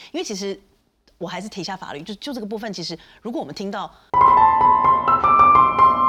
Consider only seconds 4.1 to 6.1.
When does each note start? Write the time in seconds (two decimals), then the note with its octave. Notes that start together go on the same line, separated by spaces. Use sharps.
4.14 B5
4.21 C6
4.28 B5
4.37 A5
4.61 B5
4.84 C6
5.08 E6
5.24 D6
5.39 D6
5.55 C6
5.79 C6